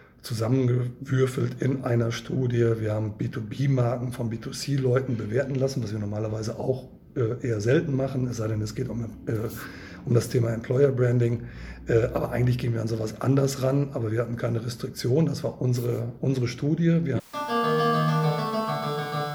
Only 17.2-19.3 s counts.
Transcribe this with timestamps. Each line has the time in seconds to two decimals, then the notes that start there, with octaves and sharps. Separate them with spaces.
17.34 D4
17.48 A#3
17.63 D#3
17.78 A#3
17.93 D#3
18.08 D4
18.23 D3
18.38 A3
18.53 A3
18.67 D3
18.83 D3
18.98 D3
19.12 D3